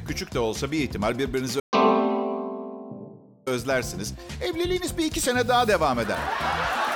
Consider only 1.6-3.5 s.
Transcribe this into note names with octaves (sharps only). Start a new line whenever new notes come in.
G3 A3 B3 C4 G4 C5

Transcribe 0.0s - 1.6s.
küçük de olsa bir ihtimal birbirinizi